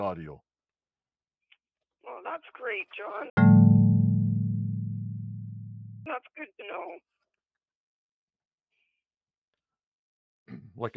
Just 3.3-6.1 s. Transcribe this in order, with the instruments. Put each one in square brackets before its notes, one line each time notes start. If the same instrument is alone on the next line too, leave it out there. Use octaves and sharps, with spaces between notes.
[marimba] A2 D3 F3 G3 A3